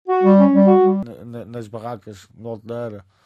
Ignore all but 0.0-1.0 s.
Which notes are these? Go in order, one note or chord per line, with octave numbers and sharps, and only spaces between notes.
F#4
G3
C#4
G3
F#4
G3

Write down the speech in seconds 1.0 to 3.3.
na- nas barracas, no Aldeira,